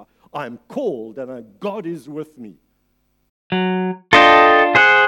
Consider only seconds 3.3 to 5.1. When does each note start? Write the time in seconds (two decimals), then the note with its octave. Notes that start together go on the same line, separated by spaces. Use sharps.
3.52 F#3
4.13 D4 F4 A4 D#5 G5
4.75 G#4 C5 F#5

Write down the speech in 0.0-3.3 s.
I'm called and God is with me.